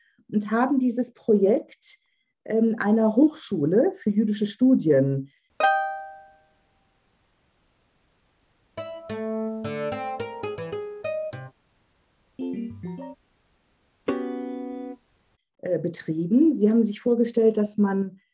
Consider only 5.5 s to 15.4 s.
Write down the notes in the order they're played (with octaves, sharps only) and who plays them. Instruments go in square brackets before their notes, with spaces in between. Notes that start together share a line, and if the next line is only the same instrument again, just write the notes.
[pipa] D#5 G5
[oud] E4
A3
D3
C4
A#4
G#4
E3
G#4
D#5
C3
[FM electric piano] C4 F4 A4
G3 A#3
G2
F3 F#4 A#5
C4 C#5 D5 A#5
[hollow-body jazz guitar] B3 C#4 F#4 G4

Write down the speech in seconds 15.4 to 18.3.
äh, betrieben. Sie haben sich vorgestellt, dass man